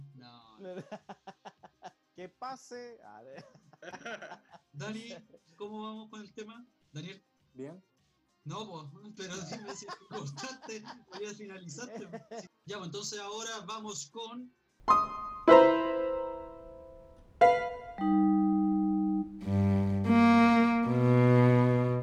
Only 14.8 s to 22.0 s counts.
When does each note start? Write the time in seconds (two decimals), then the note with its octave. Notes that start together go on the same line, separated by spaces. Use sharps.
14.88 C6 D#6
15.48 E4 B4 C5 A#5
17.41 B4 F5
17.98 G3 D#4
19.44 G2
20.08 A#3
20.87 B2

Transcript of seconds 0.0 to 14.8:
No. que pase. A ver. Dani, ¿cómo vamos con el tema? Daniel. Bien. No, pues, pero dime si es importante, voy a finalizarte. Ya, pues entonces ahora vamos con